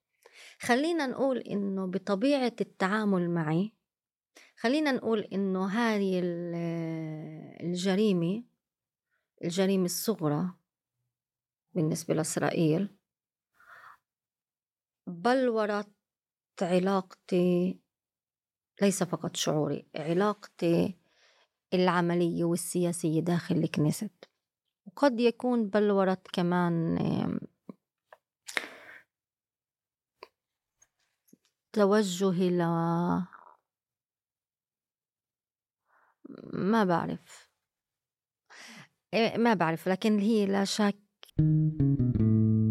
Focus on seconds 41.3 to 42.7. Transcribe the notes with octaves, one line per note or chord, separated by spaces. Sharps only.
D#3
C#3
B2
G#2
A2